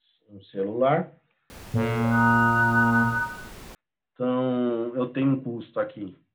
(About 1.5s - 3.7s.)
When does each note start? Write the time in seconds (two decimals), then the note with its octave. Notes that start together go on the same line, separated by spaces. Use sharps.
1.74 A#2 A4 C#5
2.11 A#5 D#6 F#6